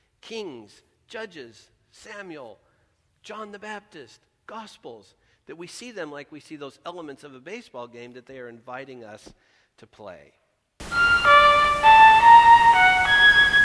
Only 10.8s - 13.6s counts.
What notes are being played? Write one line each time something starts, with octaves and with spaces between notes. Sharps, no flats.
F6
D5
A5
A#5
F#5
G#6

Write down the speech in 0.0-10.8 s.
Kings, Judges, Samuel, John the Baptist, Gospels, that we see them like we see those elements of a baseball game that they are inviting us to play.